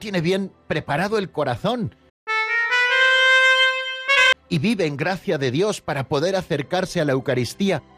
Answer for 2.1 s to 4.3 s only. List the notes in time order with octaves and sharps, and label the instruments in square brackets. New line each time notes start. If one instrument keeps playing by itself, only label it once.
[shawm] A4
A#4
B4
C5
C#5
C5